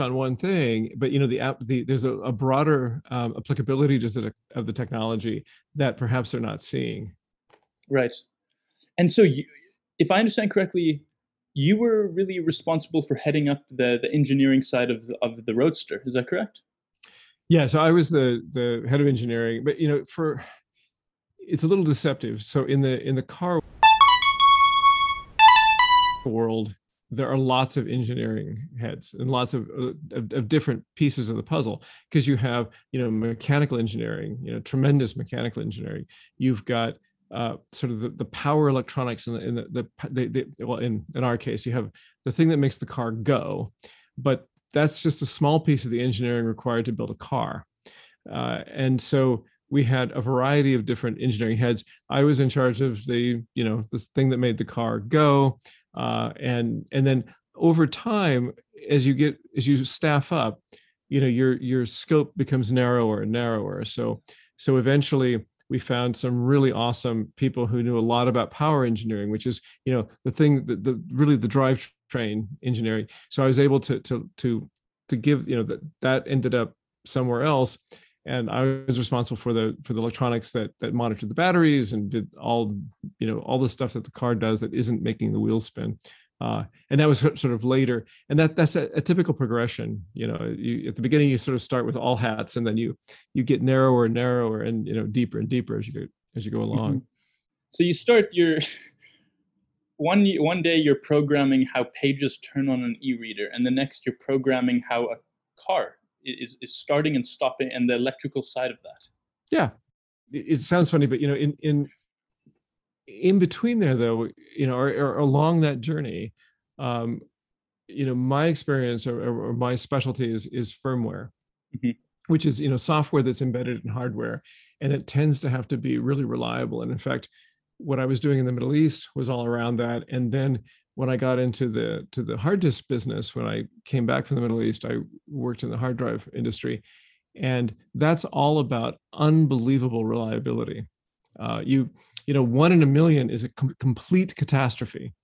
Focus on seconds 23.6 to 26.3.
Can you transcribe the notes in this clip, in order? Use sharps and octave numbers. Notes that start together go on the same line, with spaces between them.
A5
C#6
B5
C#6
C#6
A5
B5
A5
B5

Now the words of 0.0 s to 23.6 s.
on one thing but you know the app the there's a, a broader um, applicability to the of the technology that perhaps they're not seeing right and so you, if i understand correctly you were really responsible for heading up the the engineering side of the, of the roadster is that correct yeah so i was the the head of engineering but you know for it's a little deceptive. So in the in the car